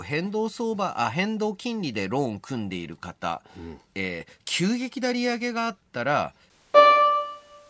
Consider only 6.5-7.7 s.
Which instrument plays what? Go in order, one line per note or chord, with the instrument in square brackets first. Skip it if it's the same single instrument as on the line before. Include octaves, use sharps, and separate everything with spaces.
[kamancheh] D5